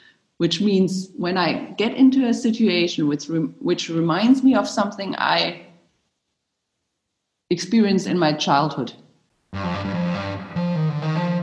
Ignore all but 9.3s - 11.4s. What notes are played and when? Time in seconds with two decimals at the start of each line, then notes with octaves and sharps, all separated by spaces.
9.54 G2
9.63 F2
9.74 G2
9.85 G2
9.94 F2
10.14 G2
10.56 F3
10.75 D#3
10.89 D3
11.02 D#3
11.16 F3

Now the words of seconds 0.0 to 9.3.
which means when I get into a situation which, which reminds me of something I experienced in my childhood,